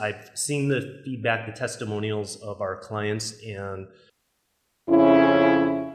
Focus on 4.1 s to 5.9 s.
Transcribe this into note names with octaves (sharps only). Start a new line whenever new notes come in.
F2 C#3 C#4 E4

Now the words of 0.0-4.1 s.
I've seen the feedback, the testimonials of our clients, and